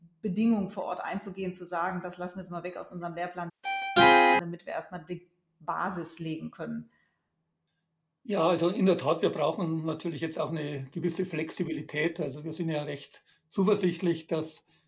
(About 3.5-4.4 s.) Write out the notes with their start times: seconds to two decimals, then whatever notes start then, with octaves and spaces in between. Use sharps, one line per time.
3.64 G5
3.97 C4 F4 G#4 G5 B5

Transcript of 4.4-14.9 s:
damit wir erstmal die Basis legen können? Ja, also in der Tat, wir brauchen natürlich jetzt auch eine gewisse Flexibilität. Also wir sind ja recht zuversichtlich, dass